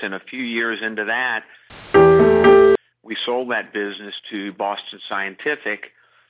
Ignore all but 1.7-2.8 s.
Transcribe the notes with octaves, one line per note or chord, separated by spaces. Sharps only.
E2 G4
A3
A3 G4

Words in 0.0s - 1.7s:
And a few years into that,